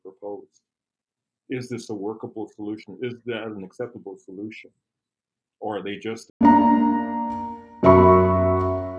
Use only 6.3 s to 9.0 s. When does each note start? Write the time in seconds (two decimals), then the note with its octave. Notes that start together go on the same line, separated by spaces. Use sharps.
6.41 A#3 D4 A#5
7.83 F#2 F#4 E5 B5 C#6